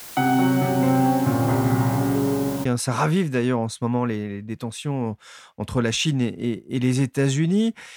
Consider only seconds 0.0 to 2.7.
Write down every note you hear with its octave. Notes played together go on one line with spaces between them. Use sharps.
C3 F#5
F#3
C3
C4
C#4
A#2
C2
F#3
C#3
G#3
C#3